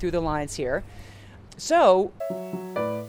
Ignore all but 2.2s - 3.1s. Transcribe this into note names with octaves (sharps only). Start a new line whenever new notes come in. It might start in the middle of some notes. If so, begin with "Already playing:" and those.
Already playing: C#5 E5
F#3
F#3
A2 B4 D5